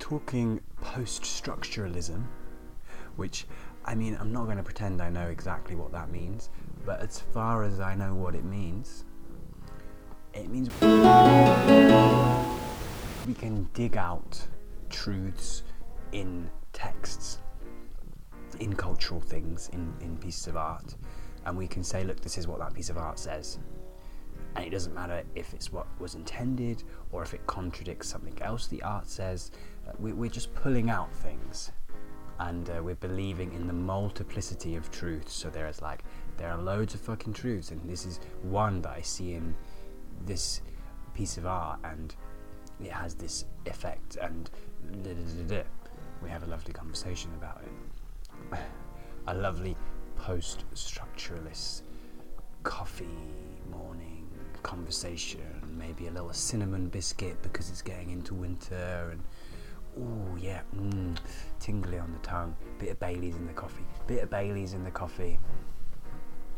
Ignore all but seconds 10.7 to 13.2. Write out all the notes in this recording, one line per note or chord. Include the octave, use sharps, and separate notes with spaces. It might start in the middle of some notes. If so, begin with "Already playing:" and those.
A3 E4
B2 F#4
B2 C#4
F#3 B3
A3 C#4
B2 E4
B2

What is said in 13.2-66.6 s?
we can dig out truths in texts, in cultural things, in, in pieces of art, and we can say, look, this is what that piece of art says. And it doesn't matter if it's what was intended or if it contradicts something else the art says. Uh, we, we're just pulling out things and uh, we're believing in the multiplicity of truths. So there's like, there are loads of fucking truths, and this is one that I see in this piece of art, and it has this effect, and da, da, da, we have a lovely conversation about it. a lovely post structuralist coffee morning conversation, maybe a little cinnamon biscuit because it's getting into winter, and oh yeah, mm, tingly on the tongue. Bit of Bailey's in the coffee. Bit of Bailey's in the coffee.